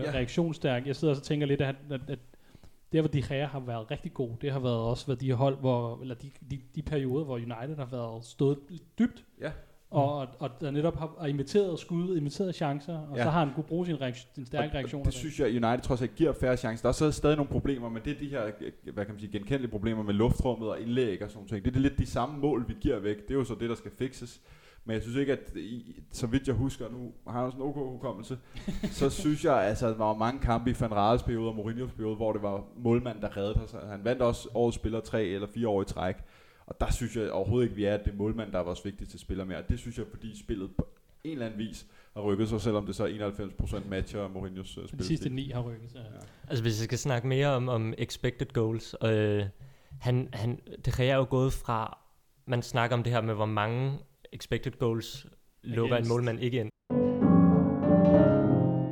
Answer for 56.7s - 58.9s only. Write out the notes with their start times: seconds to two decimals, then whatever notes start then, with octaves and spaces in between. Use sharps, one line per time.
56.90 G1 B3
57.21 F2 D3 G3 C#4
57.51 G1
57.83 F2 D3 G3 D4
58.05 D4
58.13 C#2 D#4
58.44 C3 F3